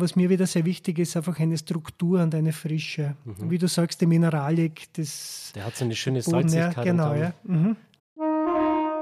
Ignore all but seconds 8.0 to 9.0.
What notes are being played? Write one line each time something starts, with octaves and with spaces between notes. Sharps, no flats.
D#4
F4
D#4